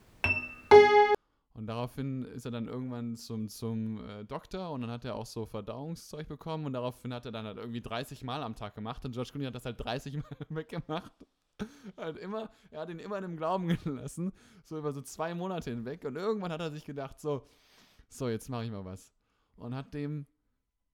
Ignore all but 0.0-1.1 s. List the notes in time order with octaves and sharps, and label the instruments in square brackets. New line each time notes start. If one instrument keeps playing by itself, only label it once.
[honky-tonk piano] E7
G#4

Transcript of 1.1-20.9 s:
Und daraufhin ist er dann irgendwann zum, zum äh, Doktor und dann hat er auch so Verdauungszeug bekommen und daraufhin hat er dann halt irgendwie 30 Mal am Tag gemacht und George Clooney hat das halt 30 Mal weggemacht. Halt immer, er hat ihn immer in dem Glauben gelassen, so über so zwei Monate hinweg und irgendwann hat er sich gedacht, so, so, jetzt mache ich mal was. Und hat dem